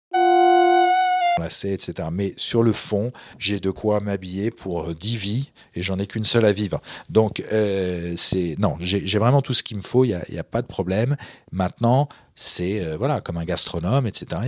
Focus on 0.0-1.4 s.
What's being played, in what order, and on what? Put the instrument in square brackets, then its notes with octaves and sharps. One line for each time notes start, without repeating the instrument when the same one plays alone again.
[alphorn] F4 [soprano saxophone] F#5
[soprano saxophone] F5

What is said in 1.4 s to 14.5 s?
lasser, etc. Mais sur le fond, j'ai de quoi m'habiller pour dix vies et j'en ai qu'une seule à vivre. Donc, euh, c'est non, j'ai vraiment tout ce qu'il me faut, il n'y a, pas de problème. Maintenant, c'est euh, voilà, comme un gastronome, etc. Il